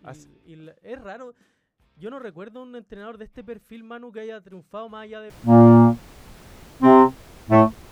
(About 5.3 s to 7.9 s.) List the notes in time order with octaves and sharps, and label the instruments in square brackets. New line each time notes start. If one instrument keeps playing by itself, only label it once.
[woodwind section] A#2 A#3
C3 C4
A2 A3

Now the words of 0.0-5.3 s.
Y- y es raro. Yo no recuerdo un entrenador de este perfil, Manu, que haya triunfado más allá de,